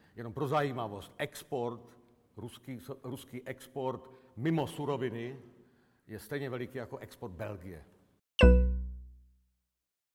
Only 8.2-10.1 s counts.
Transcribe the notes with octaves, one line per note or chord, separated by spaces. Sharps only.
B1 B4 E7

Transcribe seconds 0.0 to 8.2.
Jenom pro zajímavost, export ruský, ruský export mimo suroviny je stejně veliký jako export Belgie.